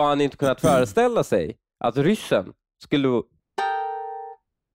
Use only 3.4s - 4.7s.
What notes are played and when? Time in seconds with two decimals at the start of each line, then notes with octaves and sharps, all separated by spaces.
3.58 A4 A#4 G5 D#6